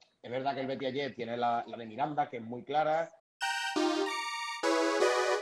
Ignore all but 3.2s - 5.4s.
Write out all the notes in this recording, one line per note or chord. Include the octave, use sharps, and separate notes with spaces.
G5 A#5 F#6 G6 E7
D#4 F4 G4
A#5 D6 C#7
E4 G#4 B4 C#5
F#4 G#4 B4 D5 D#5